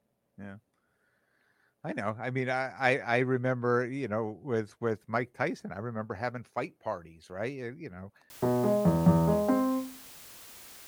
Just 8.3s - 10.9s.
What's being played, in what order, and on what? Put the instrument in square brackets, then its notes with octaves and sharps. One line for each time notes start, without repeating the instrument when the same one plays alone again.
[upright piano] B2
G#3
E2
E2
G#3
C4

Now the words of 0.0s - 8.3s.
yeah. I know. I mean, I, I, I remember, you know, with with Mike Tyson, I remember having fight parties, right? You know,